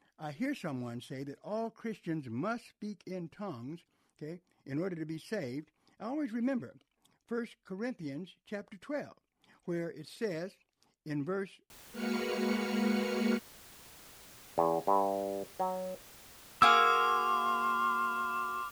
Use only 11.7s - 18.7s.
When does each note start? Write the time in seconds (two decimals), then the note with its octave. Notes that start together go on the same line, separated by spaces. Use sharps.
11.92 G#3 A#3 F#4 B4 F6 C#7
14.58 E2
14.87 G2
15.60 F#3
16.62 A#3 F#4 G#4 C6 D6 E6 F6